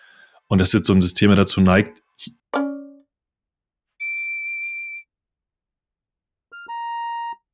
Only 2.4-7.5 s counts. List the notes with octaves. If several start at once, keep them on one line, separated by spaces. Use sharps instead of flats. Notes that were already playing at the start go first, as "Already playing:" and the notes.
C#4 D5
D7
F6
A#5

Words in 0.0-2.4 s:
Und dass jetzt so ein System ja dazu neigt,